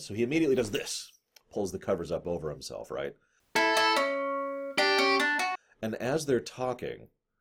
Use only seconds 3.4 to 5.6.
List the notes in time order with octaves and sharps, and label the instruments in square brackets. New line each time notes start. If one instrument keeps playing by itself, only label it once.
[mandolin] E4 [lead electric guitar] A4
[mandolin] E4
C#4
[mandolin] D4 [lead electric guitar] G4
[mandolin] C#4
D4
F#4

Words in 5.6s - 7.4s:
And as they're talking,